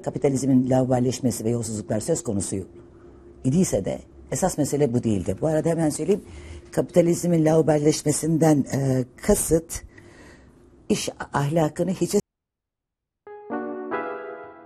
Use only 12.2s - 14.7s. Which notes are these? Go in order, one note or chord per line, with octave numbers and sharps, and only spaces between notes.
G#4
A#3 D4 F#4
E4 G4 G#4 B4 E5 F5